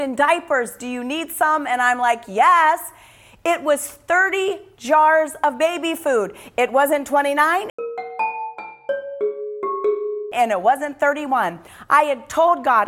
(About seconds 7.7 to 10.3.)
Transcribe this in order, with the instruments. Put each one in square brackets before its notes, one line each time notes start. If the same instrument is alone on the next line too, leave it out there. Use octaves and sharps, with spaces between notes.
[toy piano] A#4
F#5
A5
G#5
C#5
G#4
G4
G#4